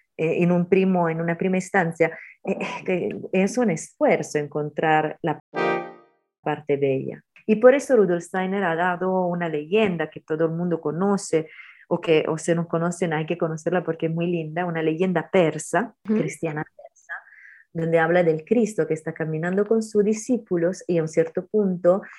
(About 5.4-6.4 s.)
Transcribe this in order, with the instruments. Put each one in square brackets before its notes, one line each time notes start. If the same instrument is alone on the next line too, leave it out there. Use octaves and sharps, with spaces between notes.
[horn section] D3 F3 A#3 D#4 G4